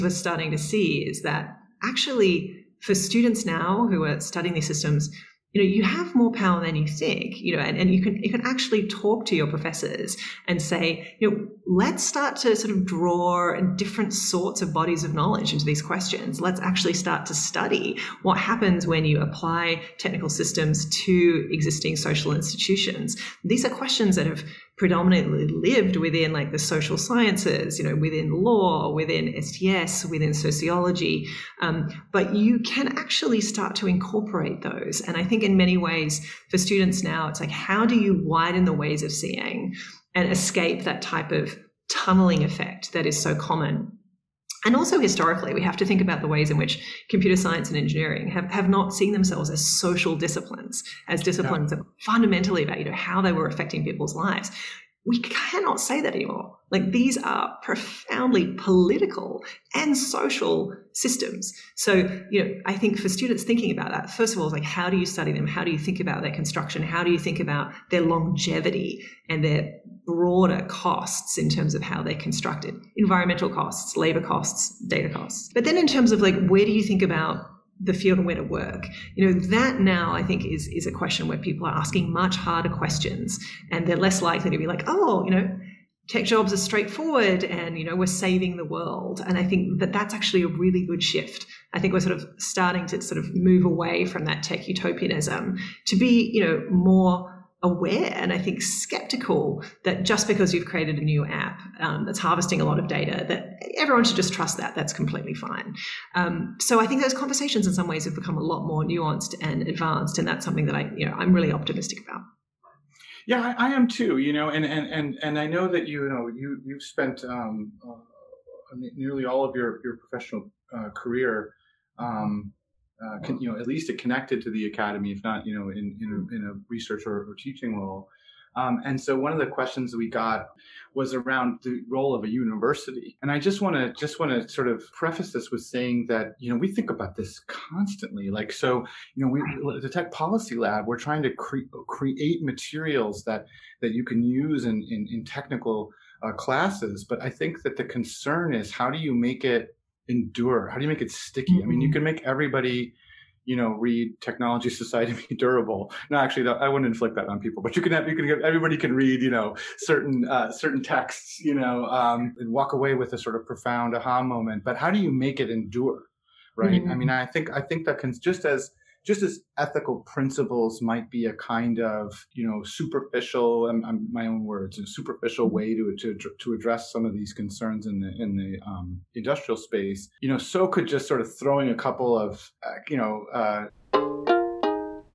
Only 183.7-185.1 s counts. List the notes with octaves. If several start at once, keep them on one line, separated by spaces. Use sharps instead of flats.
D3 G#4 C5
F4 A#4
D#4 G#4